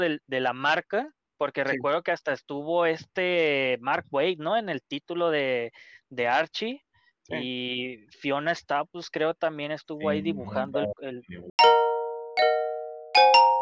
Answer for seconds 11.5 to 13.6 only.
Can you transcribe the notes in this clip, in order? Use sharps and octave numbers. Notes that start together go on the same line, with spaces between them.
A#4 D#5 F#5 A#5
A#4 D#5 F#5
C5 F#5 G#5
A#5